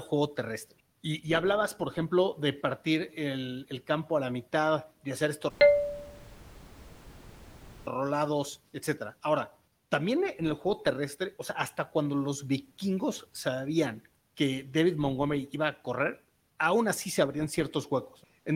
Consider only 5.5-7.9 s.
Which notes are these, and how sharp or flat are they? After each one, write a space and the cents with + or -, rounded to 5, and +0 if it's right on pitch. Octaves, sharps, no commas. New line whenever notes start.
D5 -20